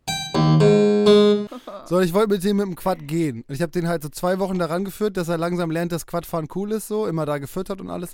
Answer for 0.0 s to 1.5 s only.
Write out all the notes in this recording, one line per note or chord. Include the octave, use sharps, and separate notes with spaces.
G5
D#2
G#2
G#3